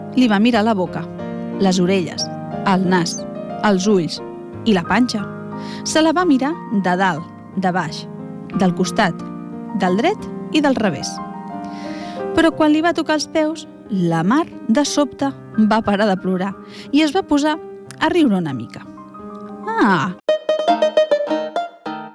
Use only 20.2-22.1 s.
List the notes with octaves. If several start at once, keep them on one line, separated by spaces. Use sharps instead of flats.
D#5
D#5
D#5
A3 D#4 F5
D#5
D#5
D5
D#3 A3 D#4
F5
D#3 A3